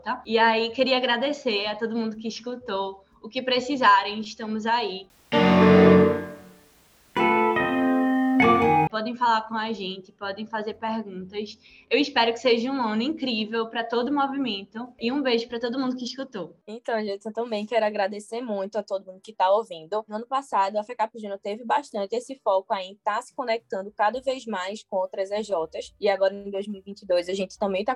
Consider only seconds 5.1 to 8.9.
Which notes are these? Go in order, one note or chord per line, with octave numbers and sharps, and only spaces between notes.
F#2 A#3 D4
D3
A3 F4 G4 A4 B4
C4 D#5
C3 A#3 F4 F#5 G#5 D6
D#3 G#5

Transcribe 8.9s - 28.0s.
Podem falar com a gente, podem fazer perguntas. Eu espero que seja um ano incrível para todo o movimento e um beijo para todo mundo que escutou. Então, gente, eu também quero agradecer muito a todo mundo que está ouvindo. No ano passado, a FECAP Júnior teve bastante esse foco aí em estar tá se conectando cada vez mais com outras EJs e agora em 2022 a gente também está